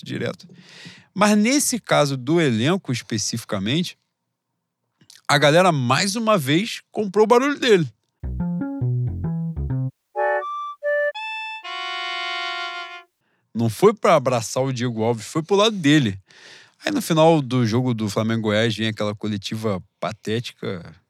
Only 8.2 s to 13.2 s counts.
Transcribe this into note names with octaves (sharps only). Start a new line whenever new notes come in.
B1
F3
C#4
B2
F1
E3
C#2
C3
F#4 A4 D5 G#5
D6
D5
A5
F4 F#4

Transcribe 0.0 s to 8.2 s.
direto. Mas nesse caso do elenco especificamente, a galera mais uma vez comprou o barulho dele.